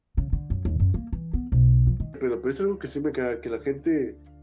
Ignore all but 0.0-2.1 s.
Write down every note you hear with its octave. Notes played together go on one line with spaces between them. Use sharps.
C#3
D3
F#2
D#2
F#2
A#3
E3
B3
B1
F3
D#3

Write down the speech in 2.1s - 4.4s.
pedo, pero es algo que sí me caga, que la gente